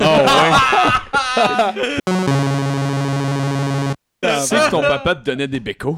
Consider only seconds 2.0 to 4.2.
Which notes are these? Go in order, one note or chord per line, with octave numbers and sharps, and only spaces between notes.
F#3
C#3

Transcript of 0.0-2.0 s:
Oh ouais.